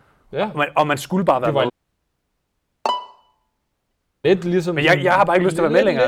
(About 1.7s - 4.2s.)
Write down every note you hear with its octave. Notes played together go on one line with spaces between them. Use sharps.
A5 B5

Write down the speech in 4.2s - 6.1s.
lidt ligesom... Men jeg, jeg har bare ikke lyst til at være med længere.